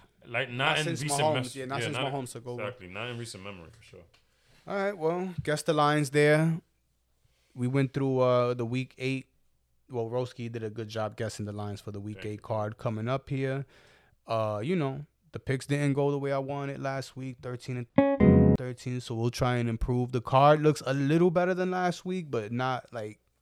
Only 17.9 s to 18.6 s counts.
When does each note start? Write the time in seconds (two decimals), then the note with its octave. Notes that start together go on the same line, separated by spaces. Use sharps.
17.98 C#4
18.20 F2 C#3 F#3 G#3 B3